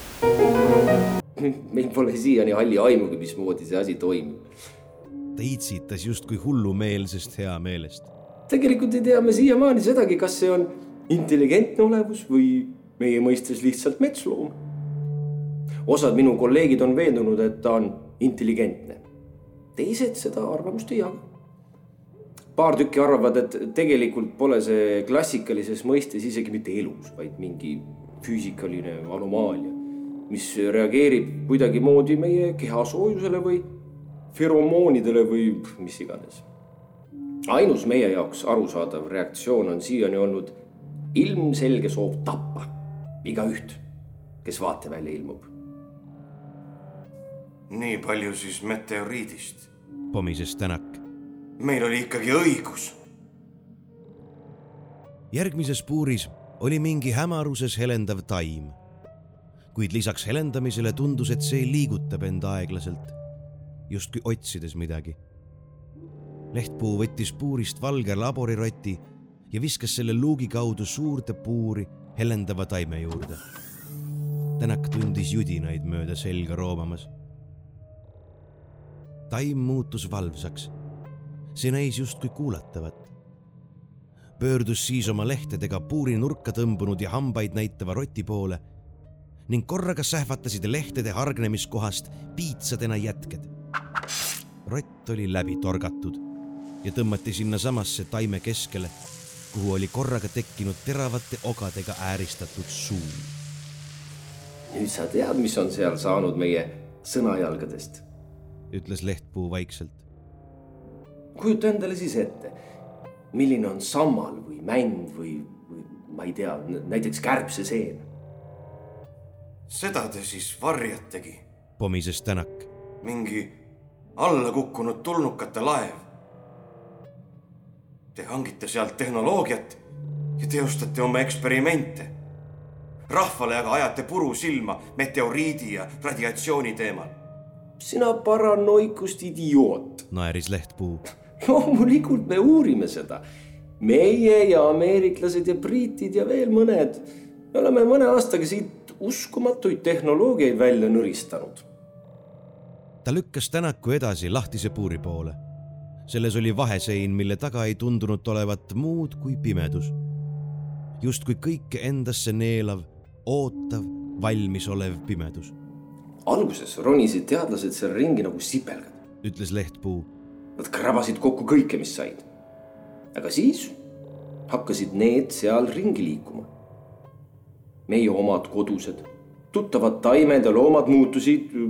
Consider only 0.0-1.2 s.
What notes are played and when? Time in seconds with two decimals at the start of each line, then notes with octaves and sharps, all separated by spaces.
0.22 B2 A#4
0.39 G#4
0.44 A#3
0.55 B4
0.65 B2
0.71 A#4
0.87 F#3 D#5